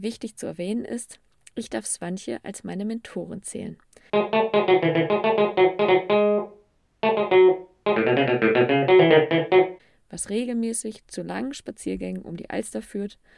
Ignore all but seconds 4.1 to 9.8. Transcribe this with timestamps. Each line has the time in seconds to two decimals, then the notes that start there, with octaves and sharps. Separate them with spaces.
4.13 G#3
4.33 A3
4.54 G#3
4.68 F#3
4.83 E3
4.95 E3
5.10 G#3
5.24 A3
5.38 G#3
5.57 F#3
5.79 G#3
5.88 F#3
6.10 G#3
7.03 A3
7.17 G#3
7.31 F#3
7.86 G#3
7.96 A2
8.07 B2
8.17 C#3
8.28 B2
8.42 A2
8.55 B2
8.69 C#3
8.88 F#3
8.99 E3
9.11 D#3
9.31 E3
9.52 F#3